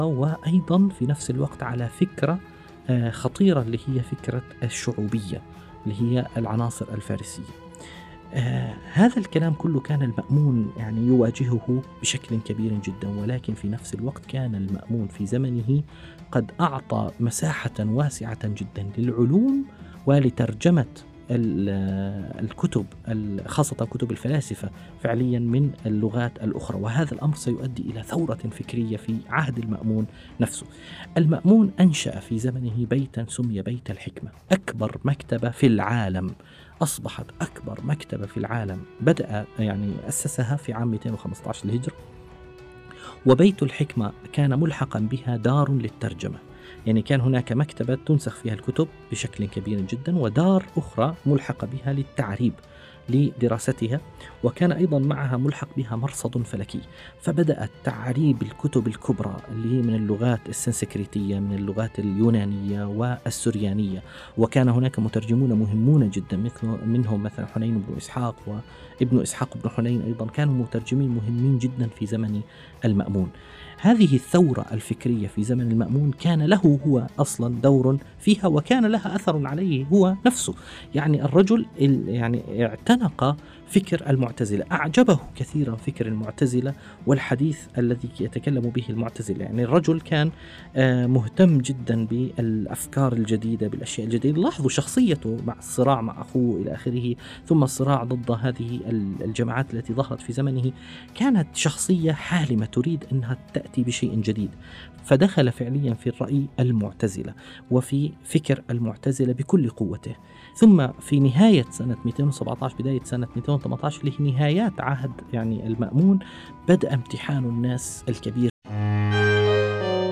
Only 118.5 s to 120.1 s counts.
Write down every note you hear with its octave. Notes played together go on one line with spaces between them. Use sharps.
G#2
G#3 G#4 G5
C5 D#5
F#3 D5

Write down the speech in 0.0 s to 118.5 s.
وأيضا في نفس الوقت على فكرة آه، خطيرة اللي هي فكرة الشعوبية اللي هي العناصر الفارسية. آه هذا الكلام كله كان المأمون يعني يواجهه بشكل كبير جدا ولكن في نفس الوقت كان المأمون في زمنه قد أعطى مساحة واسعة جدا للعلوم ولترجمة الكتب خاصة كتب الفلاسفة فعليا من اللغات الأخرى. وهذا الأمر سيؤدي إلى ثورة فكرية في عهد المأمون نفسه. المأمون أنشأ في زمنه بيتا سمي بيت الحكمة. أكبر مكتبة في العالم. أصبحت أكبر مكتبة في العالم. بدأ يعني أسسها في عام 215 للهجرة. وبيت الحكمة كان ملحقا بها دار للترجمة. يعني كان هناك مكتبة تنسخ فيها الكتب بشكل كبير جدا ودار أخرى ملحقة بها للتعريب لدراستها وكان أيضا معها ملحق بها مرصد فلكي. فبدأت تعريب الكتب الكبرى اللي من اللغات السنسكريتية من اللغات اليونانية والسريانية وكان هناك مترجمون مهمون جدا منهم مثلا حنين بن إسحاق وابن إسحاق بن حنين أيضا كانوا مترجمين مهمين جدا في زمن المأمون. هذه الثورة الفكرية في زمن المأمون كان له هو أصلا دور فيها وكان لها أثر عليه هو نفسه. يعني الرجل يعني اعتنق فكر المعتزلة أعجبه كثيرا فكر المعتزلة والحديث الذي يتكلم به المعتزلة. يعني الرجل كان آه، مهتم جدا بالأفكار الجديدة بالأشياء الجديدة. لاحظوا شخصيته مع الصراع مع أخوه إلى آخره ثم الصراع ضد هذه الجماعات التي ظهرت في زمنه. كانت شخصية حالمة تريد أنها تأتي بشيء جديد. فدخل فعليا في الرأي المعتزلة وفي فكر المعتزلة بكل قوته. ثم في نهاية سنة 217 بداية سنة 218 لنهايات عهد يعني المأمون بدأ امتحان الناس الكبير